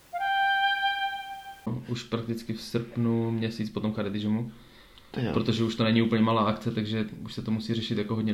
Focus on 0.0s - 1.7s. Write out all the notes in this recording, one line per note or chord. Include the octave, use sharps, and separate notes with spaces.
F5
G5